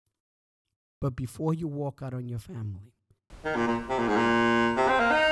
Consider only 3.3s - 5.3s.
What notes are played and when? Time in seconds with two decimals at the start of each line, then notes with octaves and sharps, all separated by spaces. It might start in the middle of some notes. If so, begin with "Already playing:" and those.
3.45 D#3
3.56 A#2
3.67 A#2
3.89 C3
3.98 A#2
4.07 G#2
4.16 A#2
4.77 C3
4.88 C4
4.99 A#3
5.11 D#4